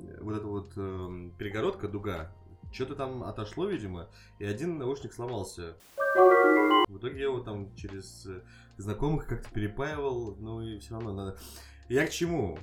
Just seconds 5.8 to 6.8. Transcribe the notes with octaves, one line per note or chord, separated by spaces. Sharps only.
C#5 D#5 D6 G6
F4 F#4 C#5 F#5 C#6 D6
A#4 F6 B6
D#4
G#4 B5 C7
F4 G5 C6 F#7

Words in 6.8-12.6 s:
В итоге я его там через э, знакомых как-то перепаивал, ну и все равно надо... Я к чему?